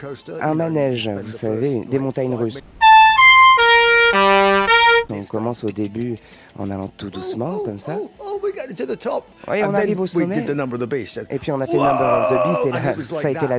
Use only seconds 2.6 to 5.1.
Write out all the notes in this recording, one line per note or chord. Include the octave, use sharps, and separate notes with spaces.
A5
C6
A#4
G3
A#4